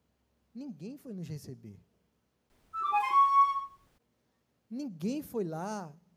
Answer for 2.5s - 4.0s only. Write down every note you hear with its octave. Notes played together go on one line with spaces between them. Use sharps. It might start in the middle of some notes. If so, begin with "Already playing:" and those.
E6
D6
G#5
C6
C#6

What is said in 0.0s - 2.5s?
ninguém foi nos receber.